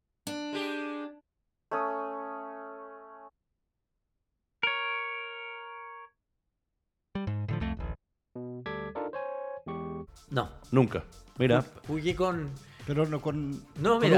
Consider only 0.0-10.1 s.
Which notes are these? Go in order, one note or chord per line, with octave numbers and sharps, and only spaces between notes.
D4
G#3 G4 G#4
A3 C#4 D#6
A#4 C#5
G3
G#2
A2 D3 F3
C2 F2 A3
D1 A1
B2
D2 G3 A4 D6 G#6 B6
D4 D#4 F4 A4 A#4 D5
C5 C#5 G#5
E2 G#3 G4 C#6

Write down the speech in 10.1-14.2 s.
No. Nunca. Mira, Jugué con. Pero no con, No, con mira.